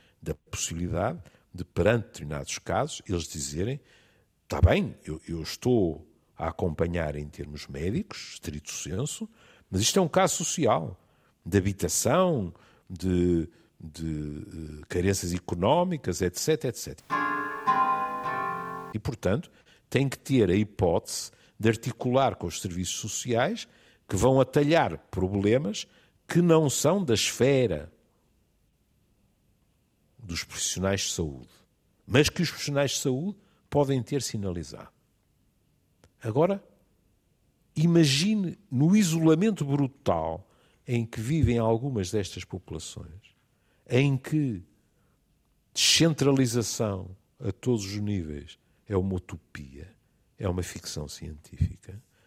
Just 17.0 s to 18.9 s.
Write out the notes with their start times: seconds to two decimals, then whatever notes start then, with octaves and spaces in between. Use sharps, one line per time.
17.10 A3 D4 F4 G#4 C#5
17.66 G#3 C4 F4 G#4 B4
18.24 C3 F3 A3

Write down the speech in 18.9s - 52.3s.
E, portanto, tem que ter a hipótese de articular com os serviços sociais que vão atalhar problemas que não são da esfera dos profissionais de saúde, mas que os profissionais de saúde podem ter sinalizado. Agora, imagine no isolamento brutal em que vivem algumas destas populações, em que descentralização a todos os níveis é uma utopia, é uma ficção científica,